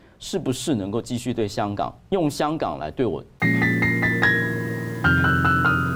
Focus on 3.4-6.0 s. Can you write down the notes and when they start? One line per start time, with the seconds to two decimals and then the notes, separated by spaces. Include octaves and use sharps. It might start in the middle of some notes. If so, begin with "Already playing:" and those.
3.42 A#2 F3 G#3 C#4 A#6 C7
3.62 A6 B6
3.82 A#6 C7
4.02 A6 B6
4.22 G#6 A#6
5.04 F2 C3 D#3 F6 G6
5.24 E6 F#6
5.45 E6 F#6
5.65 D#6 F6